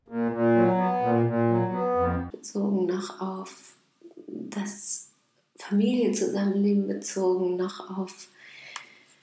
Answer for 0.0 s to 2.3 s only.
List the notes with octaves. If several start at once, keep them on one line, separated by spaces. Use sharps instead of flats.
A#2
A#2
F#3
B3
A#2
A#2
F#3
B3
F2